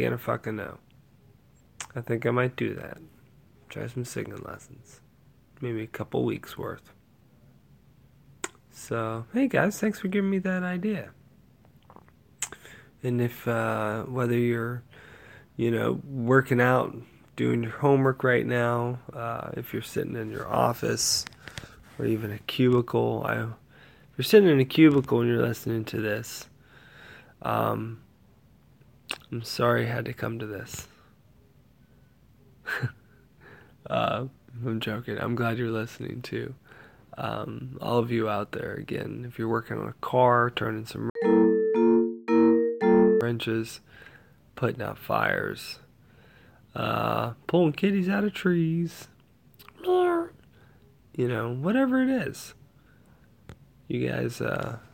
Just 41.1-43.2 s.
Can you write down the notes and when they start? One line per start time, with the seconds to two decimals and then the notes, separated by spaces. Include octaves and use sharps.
41.15 A#4
41.22 G3 A#3 E4 A4
41.75 A#3 F4
42.28 A#3 E4 A#4
42.81 G3 A#3 F4 A4